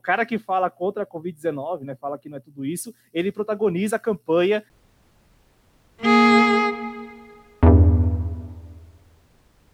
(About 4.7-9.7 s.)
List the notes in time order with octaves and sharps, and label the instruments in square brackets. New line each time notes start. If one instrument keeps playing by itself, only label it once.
[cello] A#3 G#4
[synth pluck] E2 G2